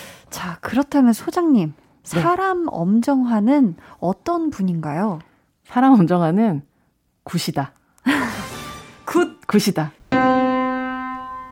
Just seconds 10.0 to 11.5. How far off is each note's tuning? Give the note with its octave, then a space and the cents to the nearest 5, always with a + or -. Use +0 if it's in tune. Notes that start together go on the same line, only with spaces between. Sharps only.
C4 -30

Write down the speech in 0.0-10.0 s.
자, 그렇다면 소장님, 네. 사람 네. 엄정화는 어떤 분인가요? 사람 엄정화는 good이다. good good이다.